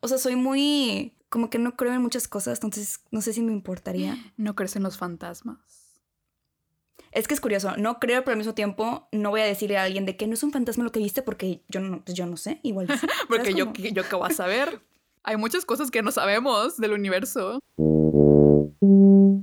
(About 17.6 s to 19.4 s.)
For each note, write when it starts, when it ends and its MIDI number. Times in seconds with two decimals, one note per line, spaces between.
17.78 18.10 39
18.13 18.59 38
18.82 19.35 55